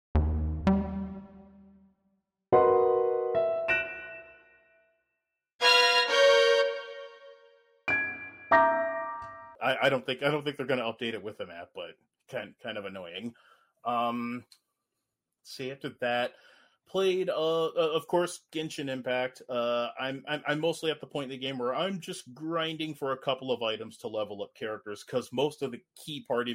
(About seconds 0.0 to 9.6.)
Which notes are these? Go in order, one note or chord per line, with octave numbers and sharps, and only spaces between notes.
D#2
G3
F#4 A#4 B4 D#5 F#5 C6
E5
F#6 A#6 D7 E7
B4 F5 F6 G#6 A#6
A#4 C#5 G6
G#6 D7
E5 A#5 D6 G6 A#6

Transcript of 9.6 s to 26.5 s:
I, I don't think I don't think they're going to update it with a map, but kind kind of annoying. Um, see after that, played, uh, uh, of course, Genshin Impact. Uh, I'm, I'm I'm mostly at the point in the game where I'm just grinding for a couple of items to level up characters because most of the key party